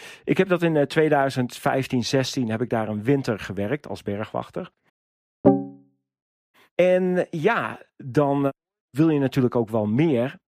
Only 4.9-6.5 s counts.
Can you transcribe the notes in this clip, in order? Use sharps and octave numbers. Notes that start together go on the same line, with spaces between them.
C3 G3 C#4 G4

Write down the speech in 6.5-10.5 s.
En ja, dan wil je natuurlijk ook wel meer.